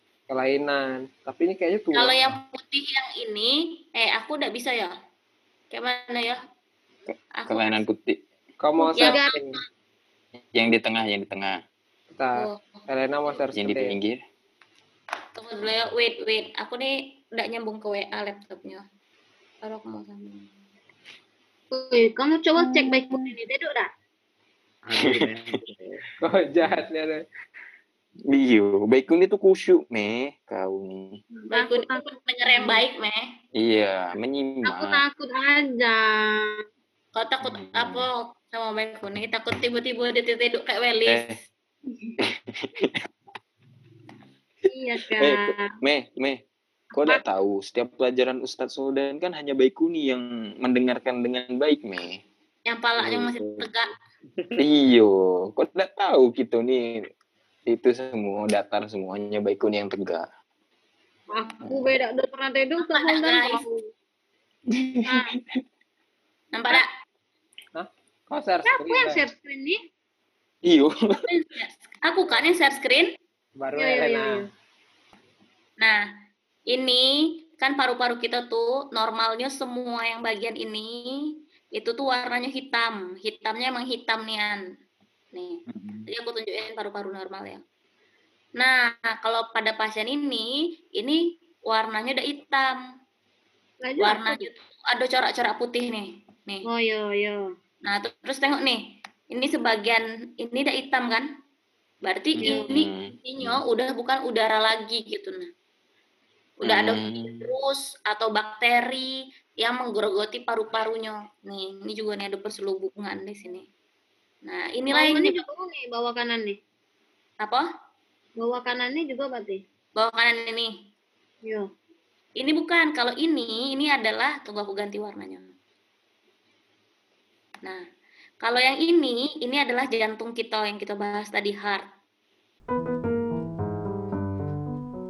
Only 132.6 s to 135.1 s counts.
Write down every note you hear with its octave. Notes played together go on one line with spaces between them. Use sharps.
B3 B4
E3
B3 B4
G#2 A#3 A#4
E3
G#2
G3
G2
D3
B3
F#3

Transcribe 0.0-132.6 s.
kelainan. Tapi ini kayaknya tua. Kalau yang putih yang ini, eh aku udah bisa ya. Kayak mana ya? Aku Kelainan putih. Kau mau Ya? Yang di tengah, yang di tengah. Kita, Oh, Elena mau share Yang di pinggir. tunggu dulu ya. Wait, wait. Aku nih udah nyambung ke WA laptopnya. Baru aku mau sambung. Kamu coba cek baik ini dedok dah. Kau jahat nih. ada. Iyo, baikun itu kusyuk, Meh. Kau nih. Baikun Takut, yang baik, Meh. Iya, Aku menyimak. takut aja. Kau takut Hmm. apa sama baikku nih? Takut tiba-tiba dia tidur kayak Welis. Eh, Iya kak. Meh, Meh, kau udah tahu setiap pelajaran Ustadz Sodan kan hanya Baikuni yang mendengarkan dengan baik, Meh. Yang palanya masih Hmm. tegak. Iyo, kau udah tahu gitu nih. Itu semua datar semuanya Baikuni yang tegak. Aku beda udah pernah tidur tuh Nampak tak, dan guys? tahu. Nah. Nampak tak? Kau share Siapa screen yang Ray? share screen nih? Iyo. Aku kan yang share screen. baru iya, Elena. iya, iya. Nah, ini kan paru-paru kita tuh normalnya semua yang bagian ini itu tuh warnanya hitam. Hitamnya emang hitam nian. Nih, jadi aku tunjukin paru-paru normal ya. Nah, kalau pada pasien ini, ini warnanya udah hitam. Lanjut. Warnanya tuh ada corak-corak putih nih. Nih. Oh iya iya. Nah, ter- terus tengok nih. Ini sebagian ini udah hitam kan? Berarti Iya. ini isinya udah bukan udara lagi gitu nah. Udah ada Hmm. virus atau bakteri yang menggerogoti paru-parunya. Nih, ini juga nih ada perselubungan di sini. Nah, inilah yang ini juga nih, bawah kanan nih. apa? Bawah kanan nih juga berarti. Bawah kanan ini. Iya. Ini bukan, kalau ini ini adalah tunggu aku ganti warnanya. Nah, kalau yang ini ini adalah jantung kita yang kita bahas tadi heart.